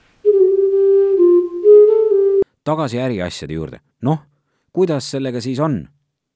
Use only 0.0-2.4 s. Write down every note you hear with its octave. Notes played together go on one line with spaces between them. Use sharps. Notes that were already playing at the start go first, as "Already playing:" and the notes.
G#4
G4
F#4
G4
G4
F4
G#4
A4
G4